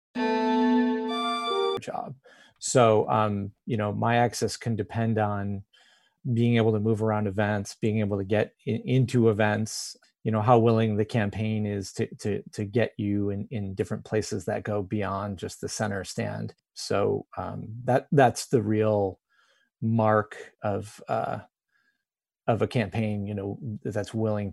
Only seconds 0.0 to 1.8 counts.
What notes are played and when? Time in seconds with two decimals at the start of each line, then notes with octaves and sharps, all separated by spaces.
0.16 A3 B3
1.10 F5 D6
1.47 G4 A#4